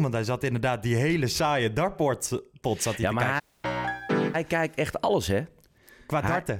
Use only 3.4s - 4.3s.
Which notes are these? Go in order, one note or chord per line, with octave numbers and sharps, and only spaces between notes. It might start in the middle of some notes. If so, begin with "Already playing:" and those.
B1 D#4 C#5 A#5
G5 G#6
B2 D3 E3 G3 B3 A4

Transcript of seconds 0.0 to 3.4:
want hij zat inderdaad die hele saaie dartpot pot zat hij ja, maar kijken.